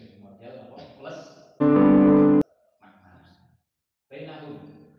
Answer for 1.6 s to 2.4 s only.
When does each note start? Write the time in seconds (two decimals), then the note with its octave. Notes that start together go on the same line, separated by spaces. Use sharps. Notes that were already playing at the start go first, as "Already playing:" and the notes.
Already playing: D3 C4 D4
1.76 G3 B3
2.05 D3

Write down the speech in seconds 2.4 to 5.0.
makna. Bainahu.